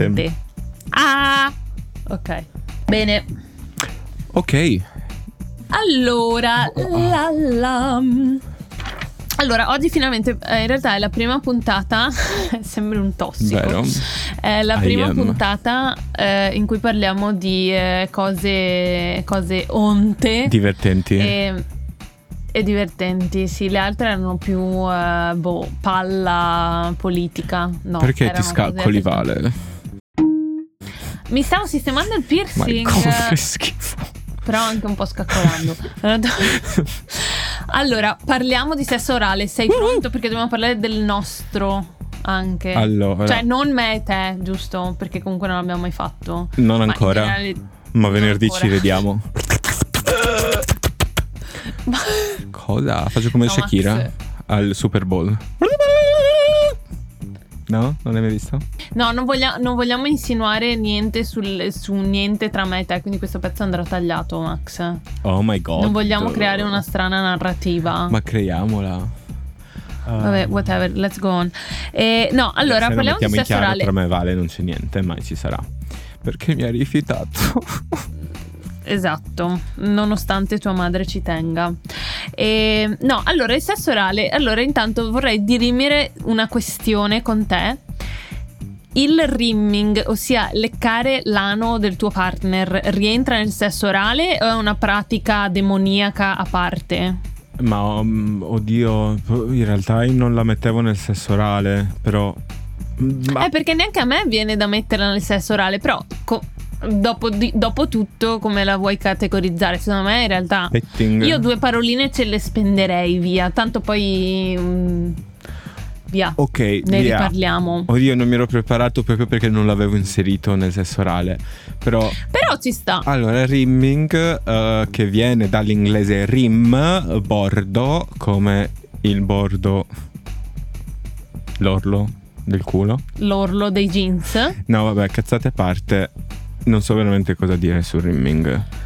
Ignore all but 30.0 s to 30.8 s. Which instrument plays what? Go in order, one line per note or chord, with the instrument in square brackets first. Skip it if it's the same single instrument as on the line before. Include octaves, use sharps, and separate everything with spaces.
[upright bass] D#4